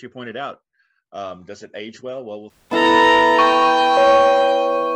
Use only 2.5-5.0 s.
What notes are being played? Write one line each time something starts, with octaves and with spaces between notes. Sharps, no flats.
B3 E4 A4 A#5
G5 C#6
C#5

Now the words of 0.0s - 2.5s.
you pointed out, um, does it age well? Well, we'll